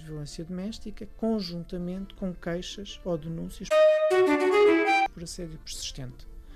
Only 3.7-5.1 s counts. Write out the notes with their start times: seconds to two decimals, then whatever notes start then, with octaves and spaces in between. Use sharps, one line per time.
3.71 D#5
4.10 F#4
4.26 D4
4.40 F#4
4.52 G#4
4.67 E4
4.86 G5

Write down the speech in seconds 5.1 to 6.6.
por assédio persistente